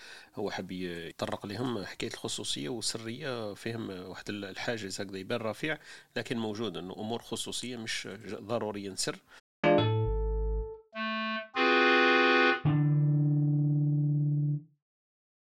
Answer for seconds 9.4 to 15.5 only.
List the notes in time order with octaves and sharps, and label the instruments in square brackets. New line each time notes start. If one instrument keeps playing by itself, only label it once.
[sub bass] E3 [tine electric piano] G#3 D4 F4
[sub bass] A2 [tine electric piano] A4
[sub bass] G#1
[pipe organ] A3
C4 F4 F#4 G#4 B4
[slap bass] D3 E3 D4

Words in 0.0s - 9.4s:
هو حاب يطرق لهم حكاية الخصوصية والسرية فيهم واحد الحاجز هكذا يبان رفيع لكن موجود إنه أمور خصوصية مش ضروريا سر